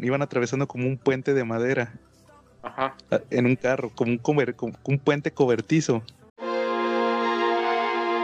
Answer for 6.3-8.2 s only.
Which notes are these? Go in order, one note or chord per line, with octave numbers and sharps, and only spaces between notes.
A#3 F4 G#4 C5
C5
A#5
F#5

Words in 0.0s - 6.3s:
Iban atravesando como un puente de madera. Ajá. En un carro, como un, un puente cobertizo.